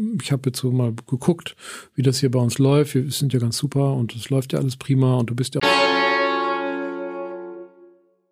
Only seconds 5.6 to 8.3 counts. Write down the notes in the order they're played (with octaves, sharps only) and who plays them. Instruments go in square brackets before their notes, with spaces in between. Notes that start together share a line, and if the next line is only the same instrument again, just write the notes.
[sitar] F#3 F4 A4 [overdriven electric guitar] C#4